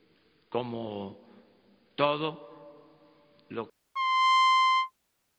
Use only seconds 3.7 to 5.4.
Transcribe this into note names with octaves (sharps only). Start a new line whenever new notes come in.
C6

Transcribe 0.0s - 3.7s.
como todo lo